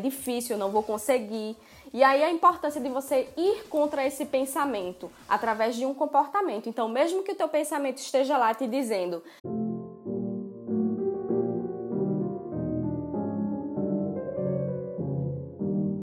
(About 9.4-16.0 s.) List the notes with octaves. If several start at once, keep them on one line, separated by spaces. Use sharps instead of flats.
C3 F3 A3 F4
A#2 G3 A#3
A2 F#3 A#3 F#4
G4
F#4
A#2 F3 A#3 G4
F#4
C3 D#3 G3 A#3
F4
E2 B2 G#3 D#4
D4
G#2 F3 G#3 C#4
D4
C#4
D4
G2 D3 F#3 D#4
E4
A#4
C5
C#5
F#2 C#3 F#3 D5
C#5
C5
B4
F2 C#3 F3
G2 D#3 G3 A#3